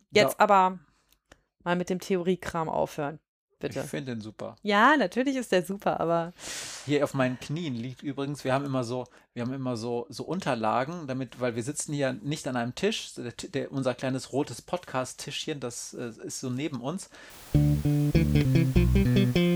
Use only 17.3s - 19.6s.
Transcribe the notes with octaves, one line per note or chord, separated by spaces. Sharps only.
D2 D3
D3
D2 E3
D3
C3
E3
B1 F3
G3
B2
G3
F3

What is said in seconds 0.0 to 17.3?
Jetzt aber mal mit dem Theoriekram aufhören. Bitte. Ich finde den super. Ja, natürlich ist der super, aber. Hier auf meinen Knien liegt übrigens, wir haben immer so, wir haben immer so, so Unterlagen, damit, weil wir sitzen hier nicht an einem Tisch, der, der, unser kleines rotes Podcast-Tischchen, das äh, ist so neben uns.